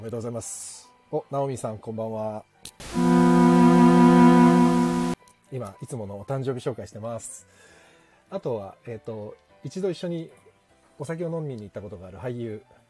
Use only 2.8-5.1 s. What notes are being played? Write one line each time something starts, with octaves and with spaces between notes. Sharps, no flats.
F3 B3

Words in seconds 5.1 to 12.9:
今、いつものお誕生日紹介してます。あとは、えっ、と、一度一緒にお酒を飲みに行ったことがある俳優、